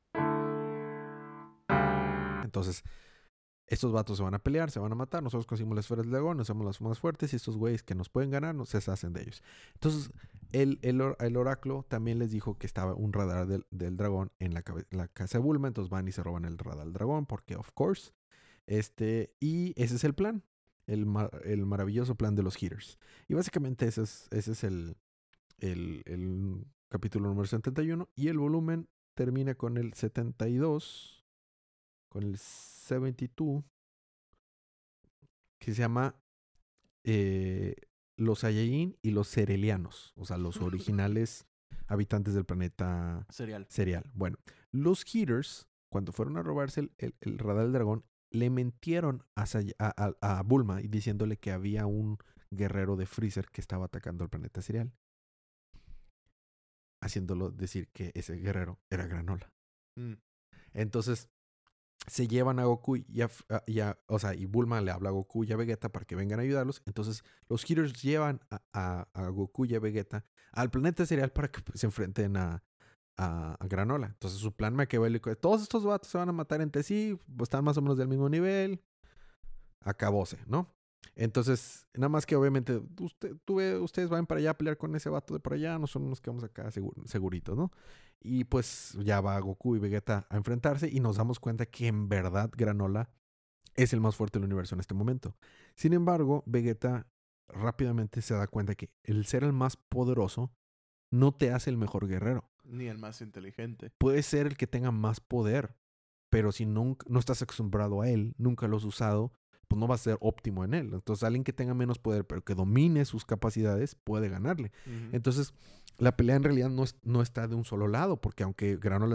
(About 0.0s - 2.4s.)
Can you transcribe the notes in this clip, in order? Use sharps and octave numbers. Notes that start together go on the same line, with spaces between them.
D3 A3 E4
D2 C#3 G3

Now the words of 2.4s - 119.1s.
Entonces, estos vatos se van a pelear, se van a matar, nosotros conseguimos las esferas del dragón, nos hacemos las más fuertes y estos güeyes que nos pueden ganar, nos se deshacen de ellos. Entonces, el, el, or- el oráculo también les dijo que estaba un radar del, del dragón en la, la casa de Bulma, entonces van y se roban el radar del dragón, porque of course. Este, y ese es el plan, el, el maravilloso plan de los Heaters. Y básicamente ese es, ese es el, el, el capítulo número 71 y el volumen termina con el 72, con el 72, que se llama eh, Los Saiyajin y los Cerelianos, o sea, los originales habitantes del planeta Cereal. cereal. Bueno, los Heaters, cuando fueron a robarse el, el- el radar del dragón, le mentieron a, Bulma y diciéndole que había un guerrero de Freezer que estaba atacando al planeta cereal. Haciéndolo decir que ese guerrero era Granola. Mm. Entonces se llevan a Goku y a, a- y a- o sea, y Bulma le habla a Goku y a Vegeta para que vengan a ayudarlos. Entonces los Heroes llevan a, Goku y a Vegeta al planeta cereal para que se enfrenten a, a, Granola. Entonces su plan maquiavélico es, todos estos vatos se van a matar entre sí, están más o menos del mismo nivel. Acabóse, ¿no? Entonces, nada más que obviamente usted, tú ve- ustedes van para allá a pelear con ese vato de por allá, nosotros nos quedamos acá segur- seguritos, ¿no? Y pues ya va Goku y Vegeta a enfrentarse y nos damos cuenta que en verdad Granola es el más fuerte del universo en este momento. Sin embargo, Vegeta rápidamente se da cuenta que el ser el más poderoso no te hace el mejor guerrero. Ni el más inteligente. Puede ser el que tenga más poder, pero si nunca, no estás acostumbrado a él, nunca lo has usado, pues no va a ser óptimo en él. Entonces alguien que tenga menos poder, pero que domine sus capacidades, puede ganarle. Entonces, la pelea en realidad no, es- no está de un solo lado, porque aunque Granola